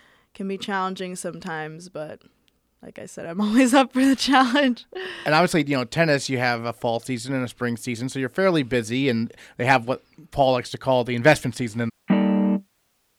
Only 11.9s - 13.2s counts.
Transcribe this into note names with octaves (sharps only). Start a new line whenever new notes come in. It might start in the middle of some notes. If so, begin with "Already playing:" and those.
G3 A#3 D#4 A4 D5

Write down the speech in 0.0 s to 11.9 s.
Can be challenging sometimes, but like I said, I'm always up for the challenge. And obviously, you know, tennis, you have a fall season and a spring season, so you're fairly busy, and they have what Paul likes to call the investment season in